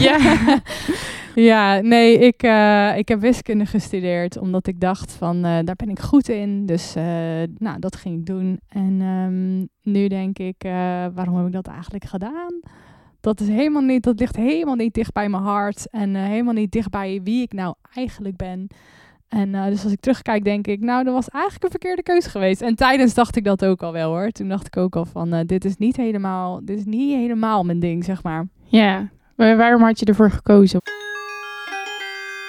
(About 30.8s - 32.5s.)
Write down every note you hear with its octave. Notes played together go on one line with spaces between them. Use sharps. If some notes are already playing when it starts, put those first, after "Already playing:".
G#4 G#6
G#6
D6
D#7
F6
F6
F4
G4 D#7
G#4 G7
G4 C7
G6
G6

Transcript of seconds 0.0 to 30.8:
ja. ja, nee, ik, uh, ik heb wiskunde gestudeerd omdat ik dacht van, uh, daar ben ik goed in. Dus nou, dat ging ik doen. En um, nu denk ik, waarom heb ik dat eigenlijk gedaan? Dat is helemaal niet, dat ligt helemaal niet dicht bij mijn hart. En helemaal niet dicht bij wie ik nou eigenlijk ben. En uh, dus als ik terugkijk, denk ik, nou, dat was eigenlijk een verkeerde keuze geweest. En tijdens dacht ik dat ook al wel hoor. Toen dacht ik ook al van, uh, dit is niet helemaal, dit is niet helemaal mijn ding, zeg maar. Ja, maar waarom had je ervoor gekozen